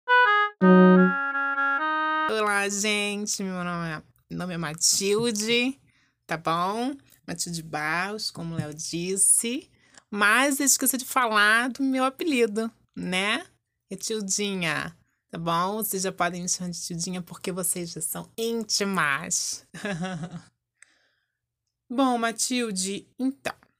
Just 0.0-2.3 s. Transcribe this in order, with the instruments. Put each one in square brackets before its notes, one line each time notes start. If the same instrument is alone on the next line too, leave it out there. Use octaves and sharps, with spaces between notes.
[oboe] B4
G#4
[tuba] F#3 [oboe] D#4
[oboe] C#4
C#4
C#4
D#4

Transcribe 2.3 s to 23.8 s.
Olá, gente! Meu nome é, meu nome é Matilde, tá bom? Matilde Barros, como o Léo disse. Mas esqueci de falar do meu apelido, né? É Tildinha tá bom? Vocês já podem me chamar de Tildinha porque vocês já são íntimas. bom, Matilde, então,